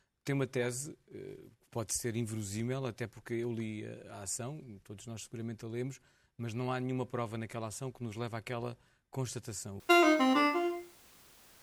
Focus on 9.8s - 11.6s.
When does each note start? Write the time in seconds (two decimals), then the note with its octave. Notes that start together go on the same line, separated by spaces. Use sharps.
9.89 F4
10.03 D#4
10.20 C4
10.35 D4
10.54 F4